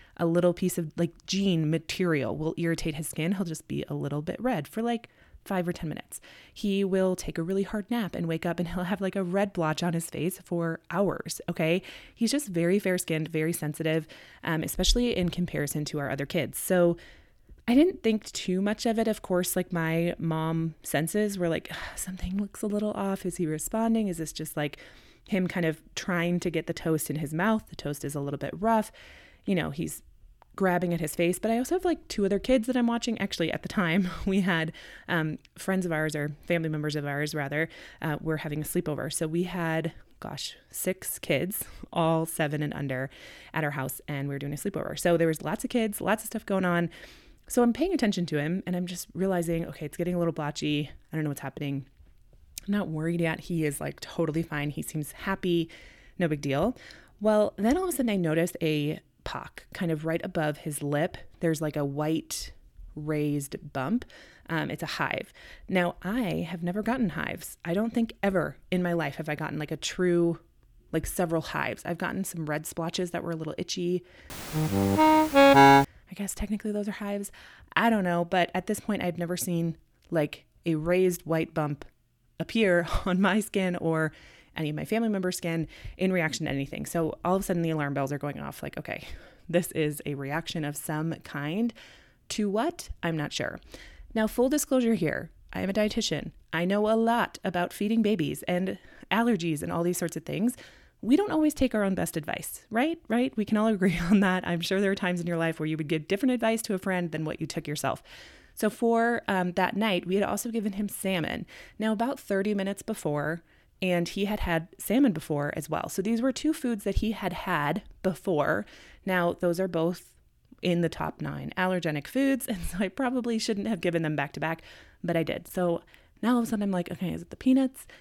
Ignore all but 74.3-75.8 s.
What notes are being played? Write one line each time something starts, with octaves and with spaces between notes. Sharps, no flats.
D#3
G2
D#4
C#4
C#3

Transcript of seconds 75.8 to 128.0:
I guess technically those are hives. I don't know, but at this point, I've never seen like a raised white bump appear on my skin or any of my family members' skin in reaction to anything. So all of a sudden, the alarm bells are going off like, okay, this is a reaction of some kind. To what? I'm not sure. Now, full disclosure here I am a dietitian. I know a lot about feeding babies and allergies and all these sorts of things. We don't always take our own best advice, right? Right? We can all agree on that. I'm sure there are times in your life where you would give different advice to a friend than what you took yourself. So, for um, that night, we had also given him salmon. Now, about 30 minutes before, and he had had salmon before as well. So, these were two foods that he had had before. Now, those are both in the top nine allergenic foods. And so I probably shouldn't have given them back to back, but I did. So now all of a sudden I'm like, okay, is it the peanuts?